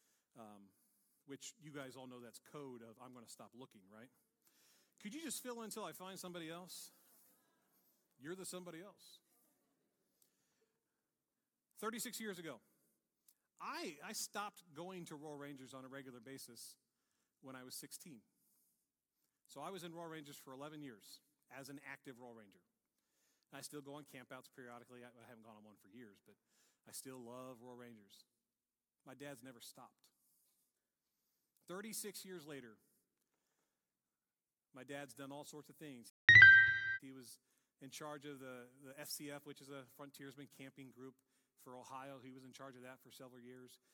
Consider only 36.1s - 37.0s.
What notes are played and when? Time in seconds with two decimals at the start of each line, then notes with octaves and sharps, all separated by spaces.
36.29 A#6
36.35 B6
36.42 G6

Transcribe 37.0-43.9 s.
He was in charge of the, the FCF, which is a frontiersman camping group for Ohio. He was in charge of that for several years.